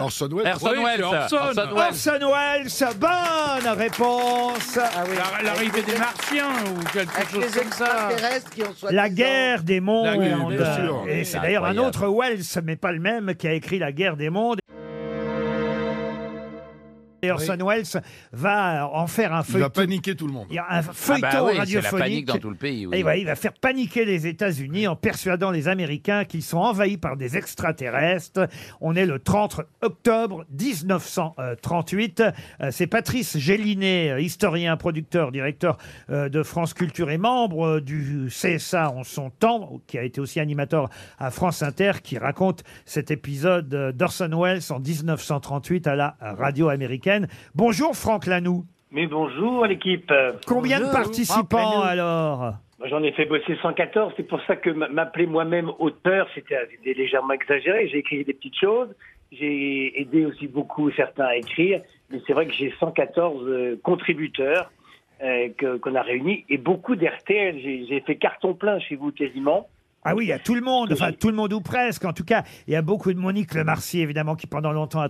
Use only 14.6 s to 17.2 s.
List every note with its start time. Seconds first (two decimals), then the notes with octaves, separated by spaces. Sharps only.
14.72 D2 D#3 C5 E5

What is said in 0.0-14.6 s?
Orson Welles. Orson Welles. Orson. Orson Welles, bonne réponse. La- L'arrivée des Martiens ou quelque Avec chose les comme ça. La guerre des mondes. La guerre, bien sûr. Et c'est d'ailleurs un incroyable. autre Wells, mais pas le même, qui a écrit La guerre des mondes.